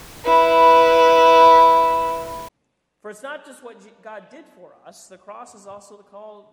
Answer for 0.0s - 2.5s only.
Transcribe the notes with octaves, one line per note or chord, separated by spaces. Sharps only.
E4 B4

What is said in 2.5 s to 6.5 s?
For it's not just what God did for us, the cross is also the call